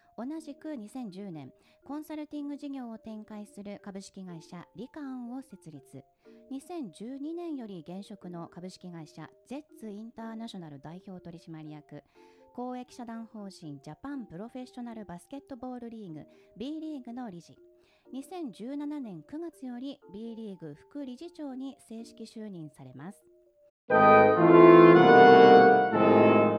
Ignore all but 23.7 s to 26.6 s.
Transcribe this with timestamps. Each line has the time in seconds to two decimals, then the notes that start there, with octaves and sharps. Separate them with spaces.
23.90 G#1 A3 A4 B4 D#5 G5
24.37 E3 A3 C4 E4 F4
24.94 C2 B2 D#3 A3 A#3 F#5
25.93 A2 C3 D#3 F3 G#3 A4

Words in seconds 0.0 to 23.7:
同じく2010年 コンサルティング事業を展開する株式会社リカーンを設立。2012年より現職の株式会社ゼッツインターナショナル代表取締役 公益社団法人ジャパンプロフェッショナルバスケットボールリーグ B リーグの理事 2017年9月より B リーグ副理事長に正式就任されます。